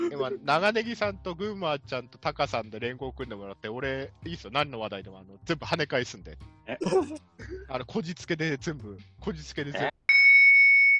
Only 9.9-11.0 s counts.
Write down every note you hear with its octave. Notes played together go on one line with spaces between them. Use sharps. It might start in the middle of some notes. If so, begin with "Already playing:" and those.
C#7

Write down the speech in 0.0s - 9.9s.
今、長ネギさんとグーマーちゃんとタカさんで連合組んでもらって、俺、いいっすよ、何の話題でもあの全部跳ね返すんで。え？あの、こじつけで全部、こじつけで全部、え？